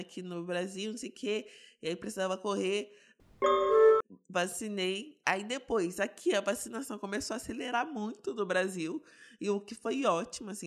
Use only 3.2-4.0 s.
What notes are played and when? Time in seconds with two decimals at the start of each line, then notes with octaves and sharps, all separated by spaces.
3.42 G4 D5 D#6
3.69 A4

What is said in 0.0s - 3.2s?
aqui no Brasil, não sei o quê. E aí precisava correr,